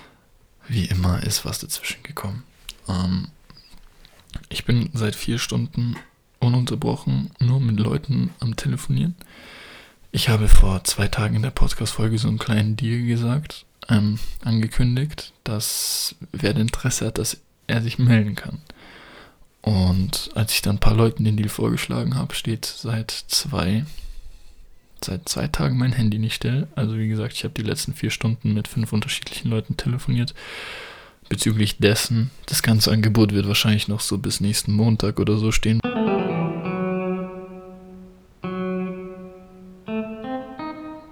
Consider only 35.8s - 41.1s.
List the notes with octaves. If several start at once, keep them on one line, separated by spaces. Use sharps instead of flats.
B3
A3
G3
F#3
E3
F#3
F#3
A3
C4
D#4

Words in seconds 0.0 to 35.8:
Wie immer ist was dazwischen gekommen. Ähm, ich bin seit vier Stunden ununterbrochen nur mit Leuten am Telefonieren. Ich habe vor zwei Tagen in der Podcast-Folge so einen kleinen Deal gesagt, ähm, angekündigt, dass wer Interesse hat, dass er sich melden kann. Und als ich dann ein paar Leuten den Deal vorgeschlagen habe, steht seit zwei, seit zwei Tagen mein Handy nicht still. Also wie gesagt, ich habe die letzten vier Stunden mit fünf unterschiedlichen Leuten telefoniert. Bezüglich dessen, das ganze Angebot wird wahrscheinlich noch so bis nächsten Montag oder so stehen